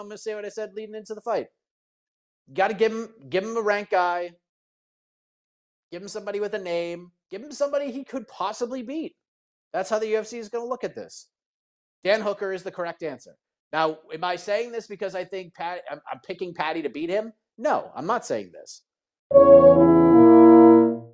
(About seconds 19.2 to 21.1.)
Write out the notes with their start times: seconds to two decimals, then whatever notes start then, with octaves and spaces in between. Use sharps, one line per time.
19.32 E2 C#3 E3 C#5
19.73 E4
20.13 A#2 A#3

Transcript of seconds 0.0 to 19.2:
I'm gonna say what I said leading into the fight. You got to give him give him a rank guy. Give him somebody with a name. Give him somebody he could possibly beat. That's how the UFC is going to look at this. Dan Hooker is the correct answer. Now, am I saying this because I think Pat? I'm, I'm picking Paddy to beat him? No, I'm not saying this.